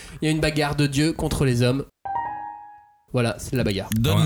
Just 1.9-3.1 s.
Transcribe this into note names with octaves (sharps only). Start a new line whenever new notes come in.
G5
A#5
G#5